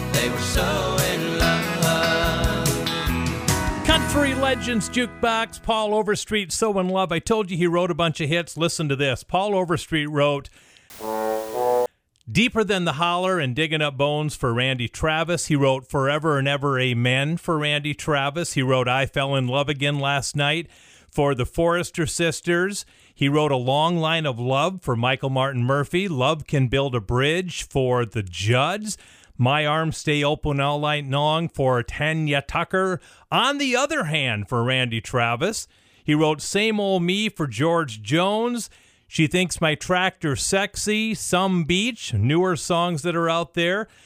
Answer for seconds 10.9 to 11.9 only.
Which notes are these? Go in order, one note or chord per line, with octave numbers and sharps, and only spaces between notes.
A2
B2